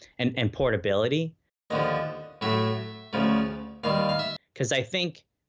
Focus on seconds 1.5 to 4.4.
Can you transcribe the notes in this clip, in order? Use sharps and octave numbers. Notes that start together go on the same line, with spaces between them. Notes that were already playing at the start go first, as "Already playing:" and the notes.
D#2 D3 F3 D#5
A2 F#3 A3 E5
D2 C#3 F3 A3
D#2 D#3 G3 F5
F5
E5